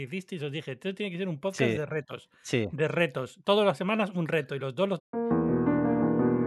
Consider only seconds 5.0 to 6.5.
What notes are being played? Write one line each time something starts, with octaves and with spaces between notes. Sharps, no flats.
A#3
E2
B2
D4
A#3
E2
B2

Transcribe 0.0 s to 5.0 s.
que hicisteis os dije, esto tiene que ser un podcast Sí. de retos, Sí, de retos. Todas las semanas un reto y los dos los